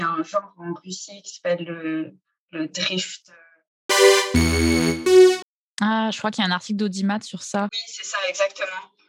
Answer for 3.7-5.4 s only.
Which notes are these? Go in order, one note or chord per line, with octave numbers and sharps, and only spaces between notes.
G4 B4 D5 B5 C6
E2 C#7
F#4